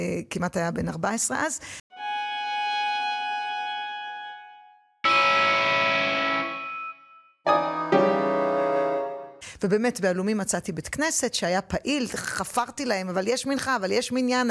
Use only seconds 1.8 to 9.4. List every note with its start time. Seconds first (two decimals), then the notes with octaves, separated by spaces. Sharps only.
1.95 F#5 G#5
5.05 C#4 E4 E6 D#7
7.47 E3 D#4 D5 G#5 D#6
7.92 C#3 G3 C#4 G4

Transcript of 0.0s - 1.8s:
כמעט היה בן 14 אז,